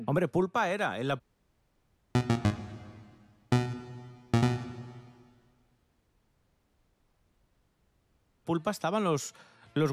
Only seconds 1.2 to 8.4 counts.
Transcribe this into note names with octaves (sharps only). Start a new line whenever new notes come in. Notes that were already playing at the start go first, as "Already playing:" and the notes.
B2
A#2
G#2
B2
A#2
B2